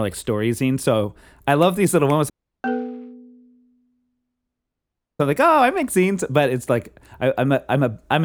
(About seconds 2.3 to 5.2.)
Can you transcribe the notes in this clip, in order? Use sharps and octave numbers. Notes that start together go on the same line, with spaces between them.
B3 A4 B4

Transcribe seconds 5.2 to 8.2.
I'm like, oh, I make zines, but it's like I, am a I'm a I'm